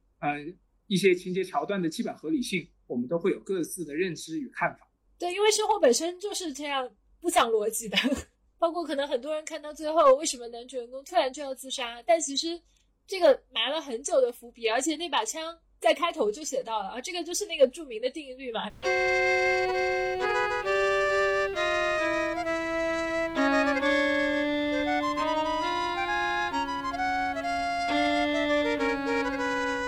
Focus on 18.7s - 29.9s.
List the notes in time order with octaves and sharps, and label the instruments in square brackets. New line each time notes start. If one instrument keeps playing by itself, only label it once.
[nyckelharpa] F#4 [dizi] C5
[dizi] B4
C5
[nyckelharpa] G#4 [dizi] B4
[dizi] A#4
B4
B4
[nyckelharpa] G4 [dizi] D5
[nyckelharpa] G4
[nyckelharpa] F4 [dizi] D#5
[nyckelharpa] E4
[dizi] F5
[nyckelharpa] E4 [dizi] E5
[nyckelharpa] C#4 [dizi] D#5
[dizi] D#5
D5
C5
[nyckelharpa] D4 [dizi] C#5
[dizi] C5
F#5
C6
[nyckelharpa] D#4 [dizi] C6
[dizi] B5
A#5
B5
[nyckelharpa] F4
[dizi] G5
G#5
[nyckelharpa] C#4 [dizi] A#5
[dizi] B5
C6
F5
F#5
E5
F5
[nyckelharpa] D4
[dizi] E5
D5
A#4
[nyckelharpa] C#4 [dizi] A#4
[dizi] A#4
B4
C5
B4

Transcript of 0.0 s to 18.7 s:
嗯，一些情节桥段的基本合理性，我们都会有各自的认知与看法。对，因为生活本身就是这样不讲逻辑的。包括可能很多人看到最后，为什么男主人公突然就要自杀？但其实这个埋了很久的伏笔，而且那把枪在开头就写到了啊，这个就是那个著名的定律嘛。